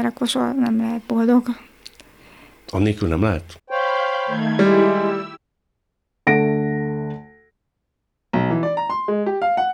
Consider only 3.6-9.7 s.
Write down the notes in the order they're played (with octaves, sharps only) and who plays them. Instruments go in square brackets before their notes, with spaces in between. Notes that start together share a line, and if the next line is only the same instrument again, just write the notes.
[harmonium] C5 C#5 G5 [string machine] F5 B5 G6
[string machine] D#3 A3 G#6
[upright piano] G3 [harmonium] G#3 [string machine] E4 G4
[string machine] E6
[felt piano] D2 A3 F#5 A#6 D7
[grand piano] B1
E3
D5
A#5
C6
G#3
G4
F5
F#5